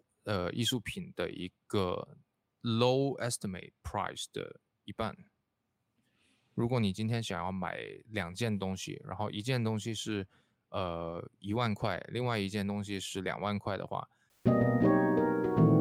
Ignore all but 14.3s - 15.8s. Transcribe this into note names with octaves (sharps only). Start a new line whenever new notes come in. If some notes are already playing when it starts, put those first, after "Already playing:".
B2 G3 A#3 C4 D#5
B2
F#3 D#4 G4 C#5
A#4
F#4
A#2 D#3 E3 G3 A3 C4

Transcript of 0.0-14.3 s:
呃艺术品的一个 low estimate price 的一半。如果你今天想要买两件东西，然后一件东西是呃一万块，另外一件东西是两万块的话，